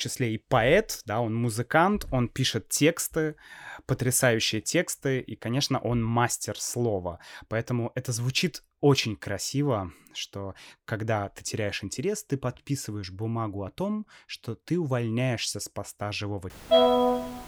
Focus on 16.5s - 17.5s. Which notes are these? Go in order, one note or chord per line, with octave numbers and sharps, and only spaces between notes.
B3 E5